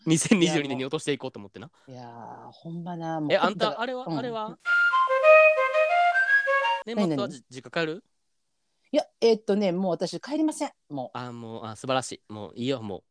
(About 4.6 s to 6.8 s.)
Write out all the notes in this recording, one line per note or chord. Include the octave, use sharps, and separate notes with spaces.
F6
C6
C5
D#5
C5
D#5
F5
G6
G#6
C#5
A#5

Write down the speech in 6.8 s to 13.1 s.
年末はじ実家帰る？いやえーっとねもう私帰りません。もう。あもうあ素晴らしい。もういいよもう。